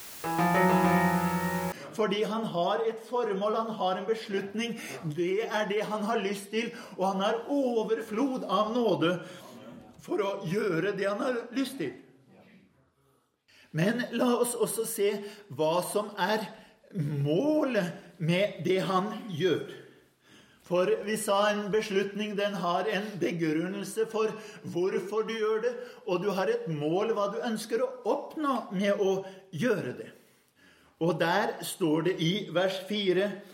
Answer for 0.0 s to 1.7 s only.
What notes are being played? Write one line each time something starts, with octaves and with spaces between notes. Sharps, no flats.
E3
F3
F#3
E3
F3